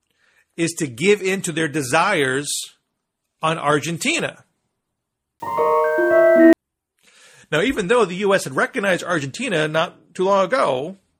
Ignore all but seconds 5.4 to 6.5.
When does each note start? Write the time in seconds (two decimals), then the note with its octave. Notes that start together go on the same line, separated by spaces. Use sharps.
5.42 A#5 C6
5.57 A#4 D#5 C#6
5.84 G6
5.98 F4 G6
6.10 E5
6.36 B3 E4 A#6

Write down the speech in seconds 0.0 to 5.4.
is to give in to their desires on Argentina.